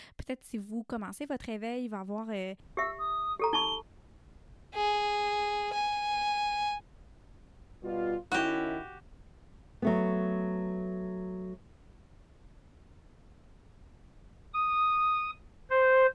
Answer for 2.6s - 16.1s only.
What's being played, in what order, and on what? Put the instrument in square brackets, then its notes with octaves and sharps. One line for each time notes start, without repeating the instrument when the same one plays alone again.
[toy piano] G4 E5 [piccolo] E6
[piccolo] D#6
[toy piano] G4 A4 A#5
[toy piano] D#4 A5 C#6 [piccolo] G7
[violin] G#4
G#5
[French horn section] B2 G3 F4
[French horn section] D#3 C#4 E4 [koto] F#4 G4
[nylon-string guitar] F#3 A3 B3
[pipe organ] D#6
C5